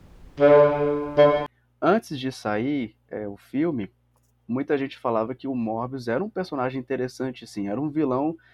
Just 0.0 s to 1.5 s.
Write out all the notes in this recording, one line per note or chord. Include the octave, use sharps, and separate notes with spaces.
D3
D3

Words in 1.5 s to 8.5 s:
antes de sair é, o filme, muita gente falava que o Morbius era um personagem interessante, sim. Era um vilão